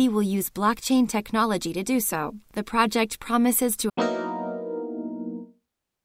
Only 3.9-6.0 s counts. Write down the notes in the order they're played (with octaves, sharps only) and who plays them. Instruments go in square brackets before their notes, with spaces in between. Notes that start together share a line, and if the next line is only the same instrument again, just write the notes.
[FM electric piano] F#3 A#3 B3 D#4 E4 A#4